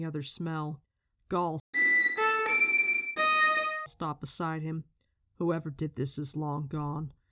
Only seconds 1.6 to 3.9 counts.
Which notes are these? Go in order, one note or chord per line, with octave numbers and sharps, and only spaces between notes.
B6
A4
D7
D#5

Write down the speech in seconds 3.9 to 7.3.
stopped beside him. Whoever did this is long gone.